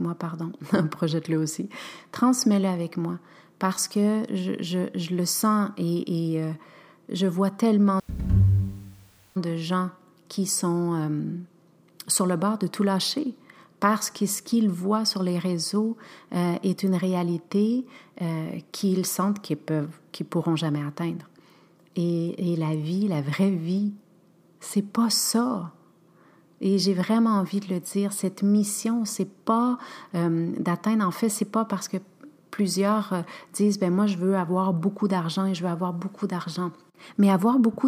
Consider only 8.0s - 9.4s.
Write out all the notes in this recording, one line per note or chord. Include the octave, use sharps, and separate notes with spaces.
E2
F#2
G2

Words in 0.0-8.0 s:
moi, pardon, projette-le aussi, transmets-le avec moi parce que je, le sens et, euh, je vois tellement